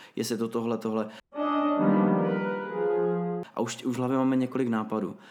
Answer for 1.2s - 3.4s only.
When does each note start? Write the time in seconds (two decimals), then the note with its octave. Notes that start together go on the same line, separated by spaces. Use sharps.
1.33 C#4 D4 D#5
1.77 D#3 F3 G3 A#3 B3
2.17 A#4 B4
2.66 F3 G#4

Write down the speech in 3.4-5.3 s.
A už, už v hlavě máme několik nápadů.